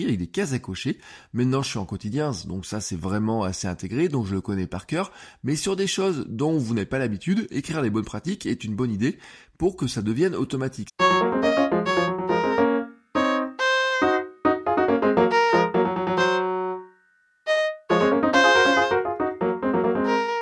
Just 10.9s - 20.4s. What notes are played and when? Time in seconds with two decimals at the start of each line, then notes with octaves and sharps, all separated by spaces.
11.00 F#3 C#5
11.11 F#3
11.21 F#3 A#3
11.32 G#3 C4
11.43 A#3 C#4 D#5
11.57 C#4 F4
11.72 F3 G#3
11.86 F#3 C#5
11.97 F3
12.07 F#3
12.18 F#3
12.29 F3 G#3 A#4
12.43 G#3 C4
12.58 A#3 C#4
13.15 C4 D#4 C#5
13.59 C5
14.02 D#4 F#4
14.45 D#4 F#4
14.66 F4 G#4
14.77 D#4 F#4
14.88 A#3 C#4
15.02 G#3 C4
15.17 F#3 A#3
15.31 A#4
15.53 F3 G#3
15.74 F#3 A#3
15.85 F#3
15.96 F#3
16.07 F#3
16.17 F#3 C5
17.47 D#5
17.90 F3 G#3 C#5
18.01 G#3 C4
18.11 A#3 C#4
18.23 C4 D#4
18.33 C#4 F4 C5
18.44 F4 G#4
18.55 F#4 A#4
18.65 C#4 F4
18.76 F4 G#4
18.91 F#4 A#4
19.05 F4 G#4
19.20 D#4 F#4
19.41 F#3 A#3
19.62 G#3 C4
19.73 F#3 A#3
19.84 F#3 A#3
19.95 G#3 C4
20.06 A#4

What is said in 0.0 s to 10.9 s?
avec des cases à cocher, maintenant je suis en quotidien, donc ça c'est vraiment assez intégré, donc je le connais par cœur, mais sur des choses dont vous n'avez pas l'habitude, écrire les bonnes pratiques est une bonne idée, pour que ça devienne automatique.